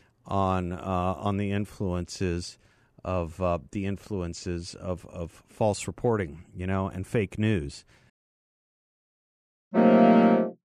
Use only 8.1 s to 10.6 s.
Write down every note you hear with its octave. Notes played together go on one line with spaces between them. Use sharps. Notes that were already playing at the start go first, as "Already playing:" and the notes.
C3 D#3 F3 F#3 A3 A#3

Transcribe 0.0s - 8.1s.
on uh, on the influences of uh, the influences of, of false reporting, you know, and fake news?